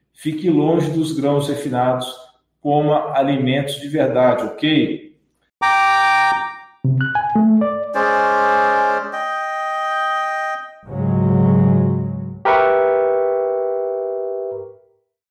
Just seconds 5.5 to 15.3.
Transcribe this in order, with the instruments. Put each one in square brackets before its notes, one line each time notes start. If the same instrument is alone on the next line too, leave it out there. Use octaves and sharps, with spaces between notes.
[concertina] G5 A#5 D6
[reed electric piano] C3
F#6
G#5
A3
D5
[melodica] G#3 C#4 C5 D5
D#5 G5
[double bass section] C#2 G#2 C#3 F#3 G#3
[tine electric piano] G4 A#4 B4 E5 C#6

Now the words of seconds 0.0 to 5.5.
Fique longe dos grãos refinados, coma alimentos de verdade, ok?